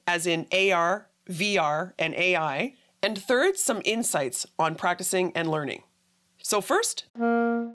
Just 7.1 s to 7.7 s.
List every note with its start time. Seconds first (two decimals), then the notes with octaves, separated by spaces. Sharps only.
7.18 A#3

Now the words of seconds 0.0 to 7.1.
as in AR, VR, and AI. And third, some insights on practicing and learning. So, first,